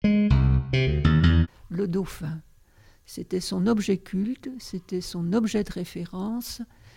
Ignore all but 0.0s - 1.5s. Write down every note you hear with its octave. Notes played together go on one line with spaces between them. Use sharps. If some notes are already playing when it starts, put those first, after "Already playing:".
G#3
C2
C3
D2
D#2
E2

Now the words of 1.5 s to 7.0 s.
le dauphin. C'était son objet culte, c'était son objet de référence,